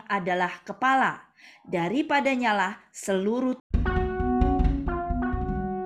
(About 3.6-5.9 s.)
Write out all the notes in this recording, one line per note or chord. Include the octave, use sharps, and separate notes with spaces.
A#3
A#3 F#4
A3
B3
C#4
C4
C#4
C4 F4
B3
F#4
C#4
A3
G#3
G3